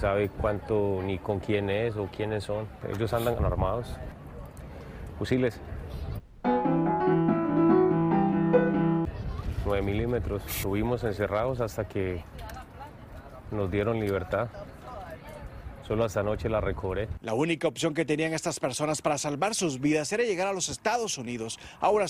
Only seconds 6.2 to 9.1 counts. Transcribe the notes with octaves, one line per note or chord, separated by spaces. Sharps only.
F#2 B3
E3 C4
D4
F#2
F#4
E3
A2 E4
E3 D4
E4
A2 F#4
E3
G2 G4
E3
G2 B4
E3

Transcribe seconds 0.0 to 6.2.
sabe cuánto ni con quién es o quiénes son. Ellos andan armados. Fusiles,